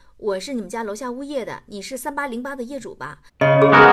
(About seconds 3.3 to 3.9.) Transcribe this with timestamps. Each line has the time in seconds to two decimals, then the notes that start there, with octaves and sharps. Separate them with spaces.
3.41 C#3 D#5
3.62 G#4
3.72 G#3 B3 F#4 A#4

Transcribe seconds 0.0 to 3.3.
我是你们家楼下物业的，你是三八零八的业主吧？